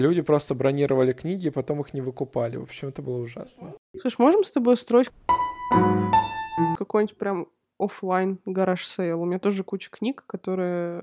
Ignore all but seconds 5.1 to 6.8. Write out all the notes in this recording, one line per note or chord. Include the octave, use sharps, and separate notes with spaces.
B5
G#2 F#3 B3 B5
A5
E3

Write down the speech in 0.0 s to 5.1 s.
люди просто бронировали книги, и потом их не выкупали. В общем, это было ужасно. Слушай, можем с тобой устроить